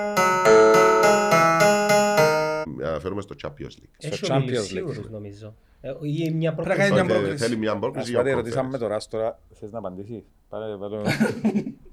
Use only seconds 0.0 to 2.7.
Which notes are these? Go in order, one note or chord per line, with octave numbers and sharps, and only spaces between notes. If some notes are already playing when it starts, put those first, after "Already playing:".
Already playing: G#3
F#3
A2
F#3
G#3
E3
G#3
G#3
D#3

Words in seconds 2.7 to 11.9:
αναφέρομαι στο Champions League. Έχει στο ο Μίλης Champions League. σίγουρος νομίζω. Ε, Ή μια Πρέπει να κάνει πρόκληση. μια Όχι, πρόκριση. Θέλει μια Ας πρόκληση πάτε, για ρωτήσαμε με conference. τώρα, τώρα θες να απαντήσεις; Πάρε, πάρε.